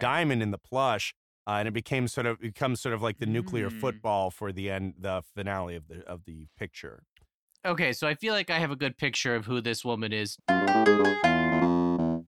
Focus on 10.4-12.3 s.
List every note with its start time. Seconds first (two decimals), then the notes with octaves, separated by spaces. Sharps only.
10.48 F#2 F4
10.61 G2
10.67 G4
10.74 A2
10.86 G#2 G#4
10.99 G2
11.05 G#4
11.23 E2 F4
11.52 E2
11.61 F2
11.98 E2